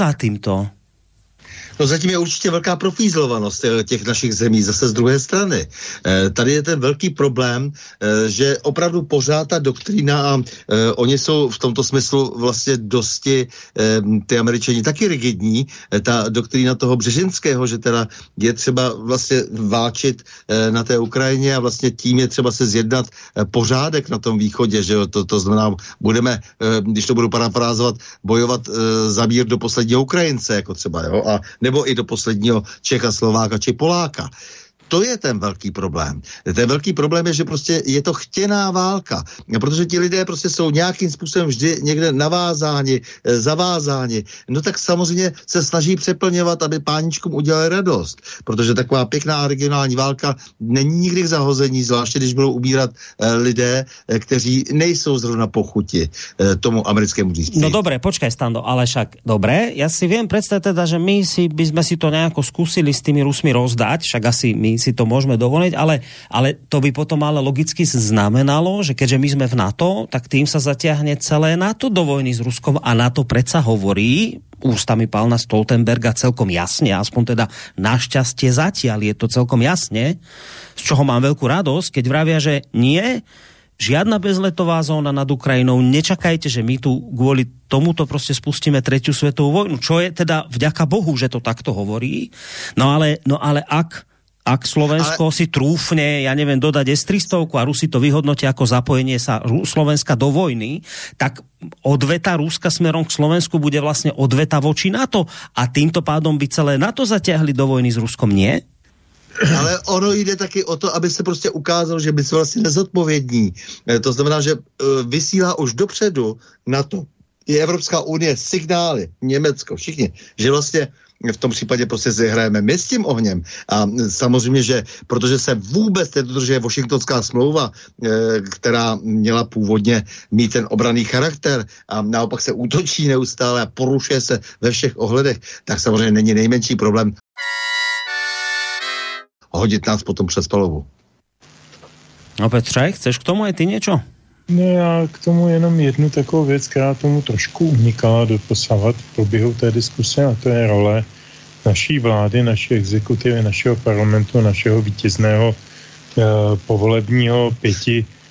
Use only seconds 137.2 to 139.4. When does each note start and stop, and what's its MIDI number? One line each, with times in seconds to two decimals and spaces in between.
137.38 138.01 73
137.38 138.01 77
137.38 138.01 82
137.38 138.01 83
138.06 138.78 66
138.06 138.78 70
138.06 138.78 74
138.06 138.78 78
138.06 138.78 81
138.80 139.19 60
138.80 139.19 66
138.80 139.19 68
138.80 139.19 72
138.80 139.19 75
138.80 139.19 76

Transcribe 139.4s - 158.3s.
hodit nás potom přes palovu. No Petře, chceš k tomu i ty něco? No já k tomu jenom jednu takovou věc, která tomu trošku unikala do posavat v průběhu té diskuse a to je role naší vlády, naší exekutivy, našeho parlamentu, našeho vítězného eh, povolebního pěti,